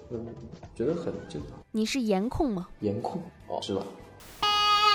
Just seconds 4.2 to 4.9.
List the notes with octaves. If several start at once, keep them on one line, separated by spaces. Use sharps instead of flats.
G#4